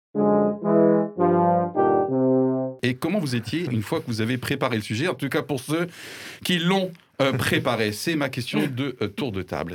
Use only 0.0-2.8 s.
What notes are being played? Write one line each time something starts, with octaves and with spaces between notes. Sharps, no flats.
F#2 D3 F3 G#3
E3 G#3
G2 F3
G2 A#2 D3 D4 D#4 G4
C3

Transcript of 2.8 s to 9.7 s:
Et comment vous étiez une fois que vous avez préparé le sujet? En tout cas, pour ceux qui l'ont euh, préparé. C'est ma question de euh, tour de table.